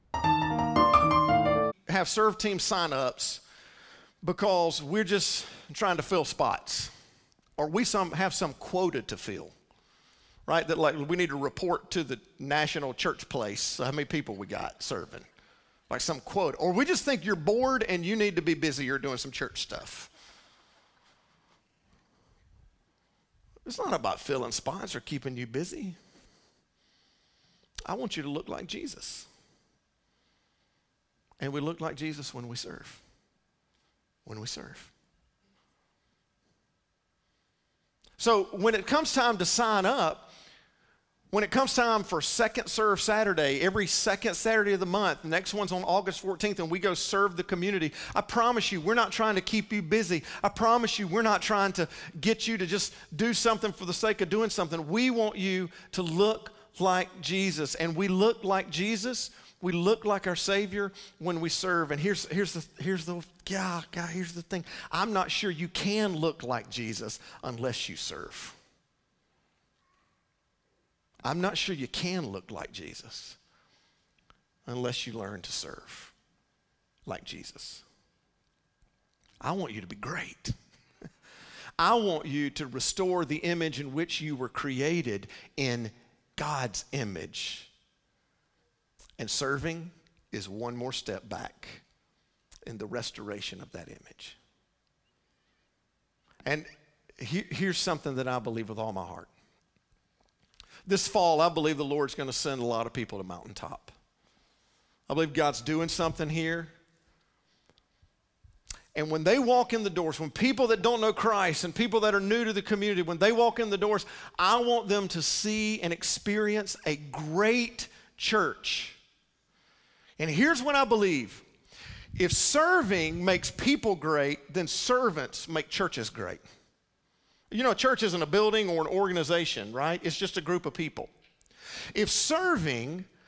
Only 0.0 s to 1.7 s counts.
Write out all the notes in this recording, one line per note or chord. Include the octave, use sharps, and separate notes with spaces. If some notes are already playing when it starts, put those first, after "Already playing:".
A#5
D#3 A5
A#5
A#3
A#5
D4 C6
D6
D#3
C6
A2 F5
D5
A3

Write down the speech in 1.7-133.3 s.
have serve team signups because we're just trying to fill spots or we some, have some quota to fill right that like we need to report to the national church place how many people we got serving like some quote or we just think you're bored and you need to be busy you're doing some church stuff It's not about filling spots or keeping you busy. I want you to look like Jesus. And we look like Jesus when we serve. When we serve. So when it comes time to sign up, when it comes time for Second Serve Saturday, every second Saturday of the month, the next one's on August 14th, and we go serve the community. I promise you, we're not trying to keep you busy. I promise you, we're not trying to get you to just do something for the sake of doing something. We want you to look like Jesus. And we look like Jesus, we look like our Savior when we serve. And here's, here's, the, here's, the, yeah, God, here's the thing I'm not sure you can look like Jesus unless you serve. I'm not sure you can look like Jesus unless you learn to serve like Jesus. I want you to be great. I want you to restore the image in which you were created in God's image. And serving is one more step back in the restoration of that image. And he, here's something that I believe with all my heart this fall, I believe the Lord's going to send a lot of people to Mountaintop. I believe God's doing something here. And when they walk in the doors, when people that don't know Christ and people that are new to the community, when they walk in the doors, I want them to see and experience a great church. And here's what I believe if serving makes people great, then servants make churches great. You know, a church isn't a building or an organization, right? It's just a group of people. If serving